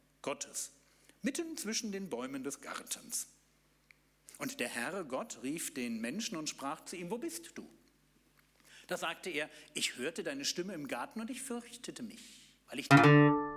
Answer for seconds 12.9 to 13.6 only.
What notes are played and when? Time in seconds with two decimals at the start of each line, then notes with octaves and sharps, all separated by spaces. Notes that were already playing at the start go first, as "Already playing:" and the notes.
12.91 C#3
12.97 A#2
13.03 D3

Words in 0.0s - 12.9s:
Gottes, mitten zwischen den Bäumen des Gartens. Und der Herr Gott rief den Menschen und sprach zu ihm, wo bist du? Da sagte er, ich hörte deine Stimme im Garten und ich fürchtete mich, weil ich